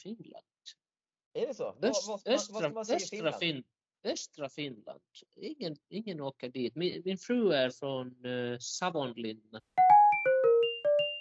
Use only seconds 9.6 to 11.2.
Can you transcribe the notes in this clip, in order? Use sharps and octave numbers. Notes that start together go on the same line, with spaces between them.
F#5
G#5
D7
C5
A#4
F7
D5
F7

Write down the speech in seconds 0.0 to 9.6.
Finland. Är det så? Vad, Öst, vad, vad, vad östra, i östra, Finland? fin, östra Finland. Ingen, ingen åker dit. Min, min fru är från uh, Savonlinna